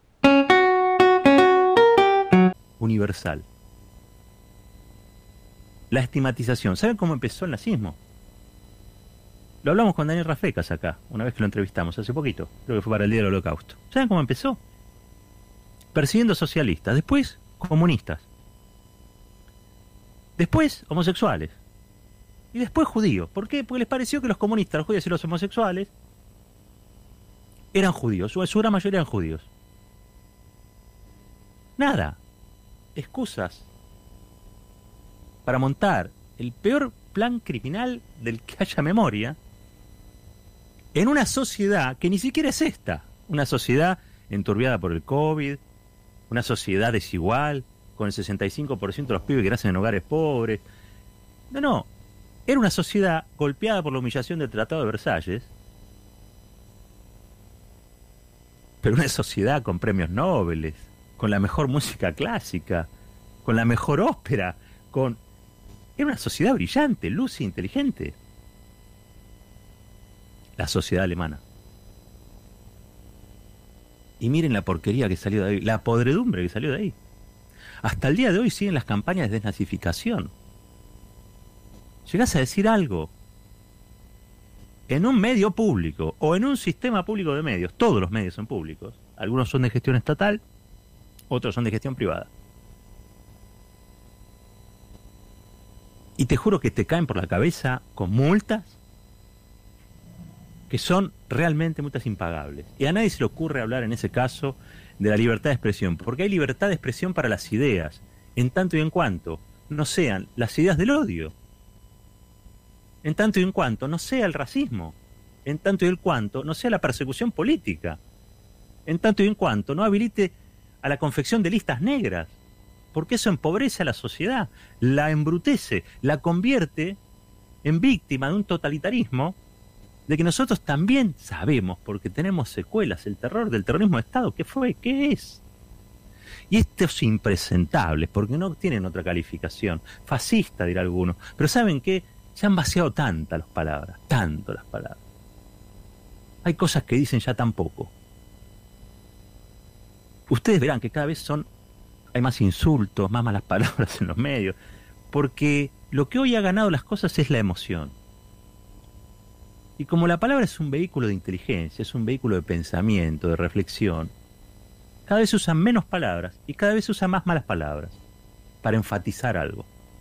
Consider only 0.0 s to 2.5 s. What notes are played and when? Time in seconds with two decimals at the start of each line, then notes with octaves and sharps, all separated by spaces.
0.24 C#4
0.50 F#4
1.00 F#4
1.26 C#4
1.38 F#4
1.77 A#4
1.98 G4
2.33 F#3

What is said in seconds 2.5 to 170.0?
universal. La estigmatización. ¿Saben cómo empezó el nazismo? Lo hablamos con Daniel Rafecas acá, una vez que lo entrevistamos, hace poquito, creo que fue para el Día del Holocausto. ¿Saben cómo empezó? Persiguiendo socialistas, después comunistas, después homosexuales, y después judíos. ¿Por qué? Porque les pareció que los comunistas, los judíos y los homosexuales eran judíos, o su gran mayoría eran judíos. Nada. Excusas para montar el peor plan criminal del que haya memoria en una sociedad que ni siquiera es esta. Una sociedad enturbiada por el COVID, una sociedad desigual, con el 65% de los pibes que nacen en hogares pobres. No, no, era una sociedad golpeada por la humillación del Tratado de Versalles, pero una sociedad con premios Nobel, con la mejor música clásica, con la mejor ópera, con... Era una sociedad brillante, lúcida, inteligente. La sociedad alemana. Y miren la porquería que salió de ahí, la podredumbre que salió de ahí. Hasta el día de hoy siguen las campañas de desnazificación llegas a decir algo en un medio público o en un sistema público de medios, todos los medios son públicos, algunos son de gestión estatal, otros son de gestión privada. Y te juro que te caen por la cabeza con multas que son realmente multas impagables. Y a nadie se le ocurre hablar en ese caso de la libertad de expresión, porque hay libertad de expresión para las ideas, en tanto y en cuanto no sean las ideas del odio, en tanto y en cuanto no sea el racismo, en tanto y en cuanto no sea la persecución política, en tanto y en cuanto no habilite a la confección de listas negras, porque eso empobrece a la sociedad, la embrutece, la convierte en víctima de un totalitarismo de que nosotros también sabemos, porque tenemos secuelas, el terror del terrorismo de Estado, ¿qué fue? ¿Qué es? Y estos impresentables, porque no tienen otra calificación, fascista dirá alguno, pero ¿saben qué? Se han vaciado tantas las palabras, tanto las palabras. Hay cosas que dicen ya tan poco. Ustedes verán que cada vez son hay más insultos, más malas palabras en los medios, porque lo que hoy ha ganado las cosas es la emoción. Y como la palabra es un vehículo de inteligencia, es un vehículo de pensamiento, de reflexión, cada vez se usan menos palabras y cada vez se usan más malas palabras para enfatizar algo.